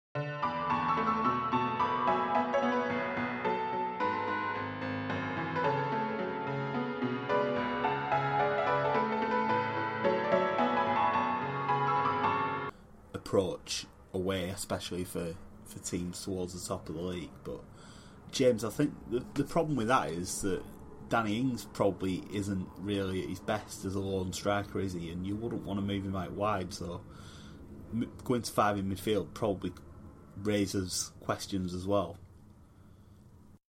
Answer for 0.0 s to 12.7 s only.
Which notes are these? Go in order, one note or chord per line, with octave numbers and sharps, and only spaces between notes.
D3
E2 B5 D6
E2 A5 C#6
C#6 E6
A3
C#6 E6
B2 C#6 E6
B2 A5 C#6
F#1 B5 D6
F#3 E5 G#5
B3 E5 G#5
C#5 E5
B3
B4
B1
B1
F#3 A4
F#3
G#2 B4
G#2
G#1
G#1
F#2
E3
B4
C#3 A4 C#5
A3
F#3
C#3
B3
B2
G#3 B4 D5
C#2
C#3 F#5 A5
C#3 E5 G#5
G#3 D5 F#5
E5
C#3 B4 D5
A4
A3 B4
A4
A3
B4
A2 B4
A2
F#3 A4 C#5
D5
F#3 C#5 E5
B3 E5 G#5
G#5 B5
B1
A5 C#6
F#2 A5 C#6
C#3
C#3 G#5 B5
C#6 E6
G#1
B5 D6
F#2 A5 C#6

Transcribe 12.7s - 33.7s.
approach away, especially for, for teams towards the top of the league. But James, I think the the problem with that is that Danny Ings probably isn't really at his best as a lone striker, is he? And you wouldn't want to move him out wide, so going to five in midfield probably raises questions as well.